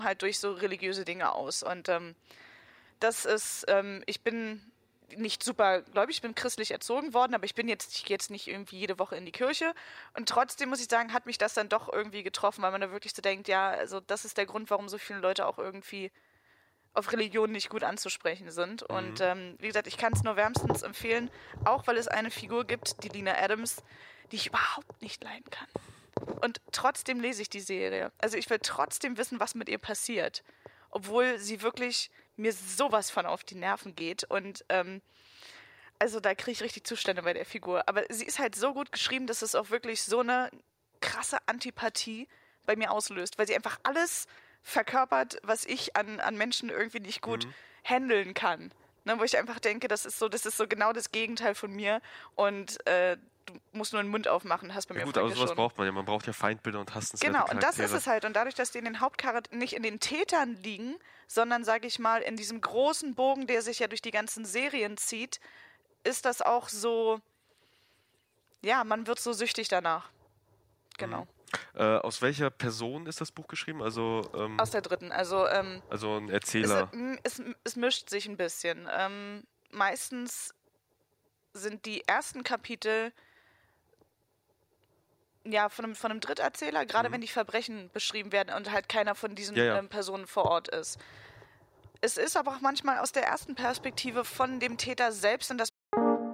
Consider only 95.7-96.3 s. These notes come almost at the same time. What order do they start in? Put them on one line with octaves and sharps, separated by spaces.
G#4 A#3 D4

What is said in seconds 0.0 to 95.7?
halt durch so religiöse Dinge aus. Und ähm, das ist, ähm, ich bin nicht super gläubig, ich bin christlich erzogen worden, aber ich bin jetzt, ich gehe jetzt nicht irgendwie jede Woche in die Kirche. Und trotzdem muss ich sagen, hat mich das dann doch irgendwie getroffen, weil man da wirklich so denkt, ja, also das ist der Grund, warum so viele Leute auch irgendwie auf Religion nicht gut anzusprechen sind. Mhm. Und ähm, wie gesagt, ich kann es nur wärmstens empfehlen, auch weil es eine Figur gibt, die Lina Adams, die ich überhaupt nicht leiden kann. Und trotzdem lese ich die Serie. Also ich will trotzdem wissen, was mit ihr passiert. Obwohl sie wirklich mir sowas von auf die Nerven geht. Und ähm, also da kriege ich richtig Zustände bei der Figur. Aber sie ist halt so gut geschrieben, dass es auch wirklich so eine krasse Antipathie bei mir auslöst, weil sie einfach alles verkörpert, was ich an, an Menschen irgendwie nicht gut mhm. handeln kann. Ne, wo ich einfach denke, das ist so, das ist so genau das Gegenteil von mir. Und äh, du musst nur den Mund aufmachen, hast bei ja, mir Gut, aber sowas schon. braucht man ja. Man braucht ja Feindbilder und hassenswerte Genau, und das ist es halt. Und dadurch, dass die in den Hauptcharakteren nicht in den Tätern liegen, sondern, sage ich mal, in diesem großen Bogen, der sich ja durch die ganzen Serien zieht, ist das auch so, ja, man wird so süchtig danach. Genau. Mhm. Äh, aus welcher Person ist das Buch geschrieben? Also ähm, aus der dritten. Also ähm, also ein Erzähler. Es, es, es mischt sich ein bisschen. Ähm, meistens sind die ersten Kapitel ja, von einem, von einem Dritterzähler, gerade mhm. wenn die Verbrechen beschrieben werden und halt keiner von diesen ja, ja. Ähm, Personen vor Ort ist. Es ist aber auch manchmal aus der ersten Perspektive von dem Täter selbst und das